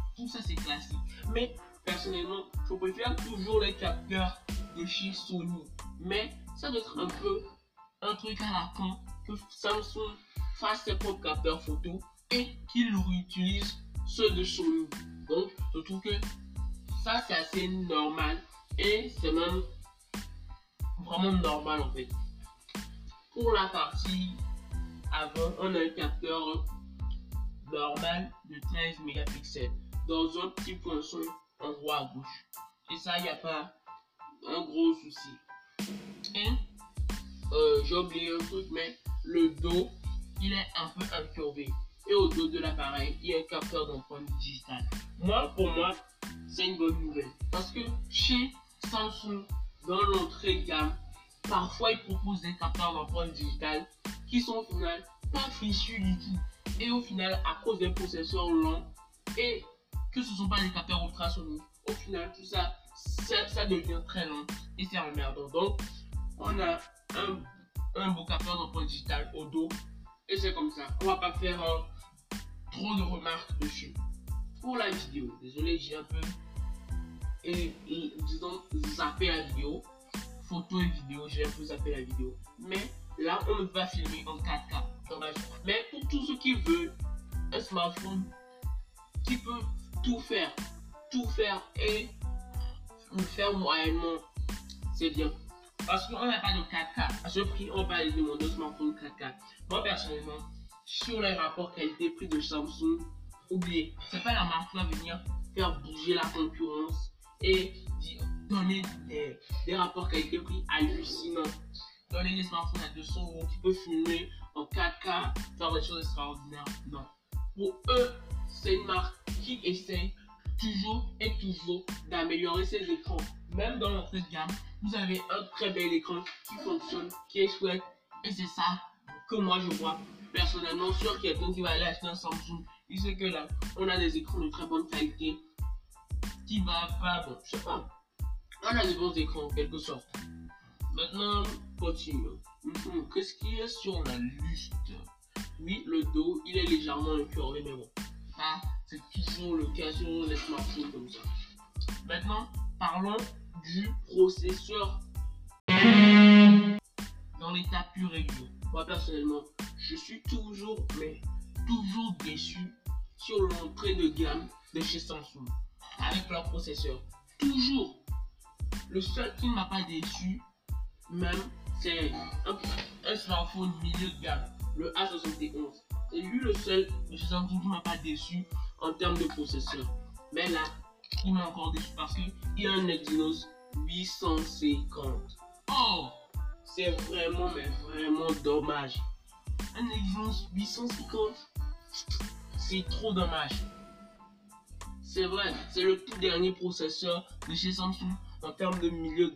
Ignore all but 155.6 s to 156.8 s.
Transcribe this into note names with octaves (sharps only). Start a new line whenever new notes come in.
F#3
G3
A#3
G#3